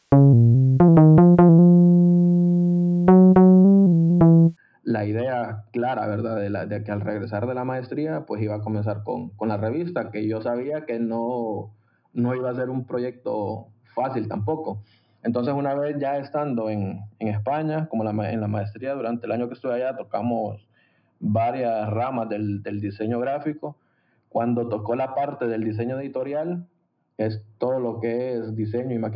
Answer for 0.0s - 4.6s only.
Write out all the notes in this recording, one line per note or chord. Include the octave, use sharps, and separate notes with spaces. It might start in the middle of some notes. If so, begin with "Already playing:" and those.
C#3
A#2
C3
F3
E3
D#3
F3
F3
E3
F3
F#3
F#3
G3
F3
E3
F3
E3